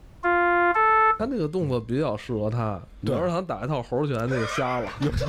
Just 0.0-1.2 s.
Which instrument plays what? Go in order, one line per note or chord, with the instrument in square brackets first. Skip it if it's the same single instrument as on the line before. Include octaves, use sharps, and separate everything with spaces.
[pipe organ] F4
A4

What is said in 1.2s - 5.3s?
他那个动作比较适合他，要是他打一套猴拳，那就瞎了。